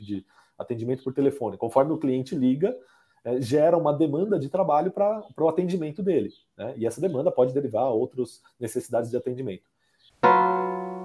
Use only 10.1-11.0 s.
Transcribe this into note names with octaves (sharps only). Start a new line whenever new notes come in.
F#3 F4 B4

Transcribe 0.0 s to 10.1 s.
de atendimento por telefone, conforme o cliente liga, é, gera uma demanda de trabalho para o atendimento dele. Né? E essa demanda pode derivar a outras necessidades de atendimento.